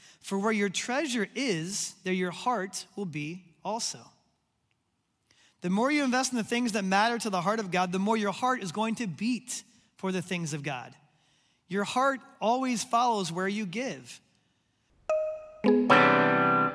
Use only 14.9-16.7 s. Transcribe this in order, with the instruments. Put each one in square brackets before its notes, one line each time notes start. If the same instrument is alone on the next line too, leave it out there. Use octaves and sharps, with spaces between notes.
[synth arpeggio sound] D#5
G#3 B3 G#4
[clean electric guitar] C3 E3 G3 [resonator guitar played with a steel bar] B3 D4 [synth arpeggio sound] C#5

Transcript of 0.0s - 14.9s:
For where your treasure is, there your heart will be also. The more you invest in the things that matter to the heart of God, the more your heart is going to beat for the things of God. Your heart always follows where you give.